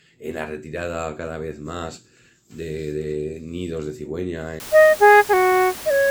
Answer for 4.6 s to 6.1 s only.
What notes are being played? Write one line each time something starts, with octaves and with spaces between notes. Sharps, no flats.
D#5
G#4
G#4
F#4
D#5
C#5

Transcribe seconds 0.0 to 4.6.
en la retirada cada vez más de, nidos de cigüeña